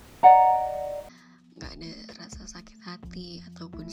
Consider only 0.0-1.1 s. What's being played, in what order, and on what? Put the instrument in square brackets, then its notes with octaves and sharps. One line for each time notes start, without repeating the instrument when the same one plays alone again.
[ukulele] D5 D#5 F#5 A#5